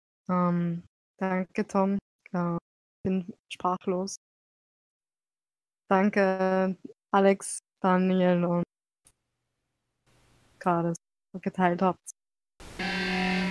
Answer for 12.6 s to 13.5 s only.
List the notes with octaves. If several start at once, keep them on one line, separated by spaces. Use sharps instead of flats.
F#3 G5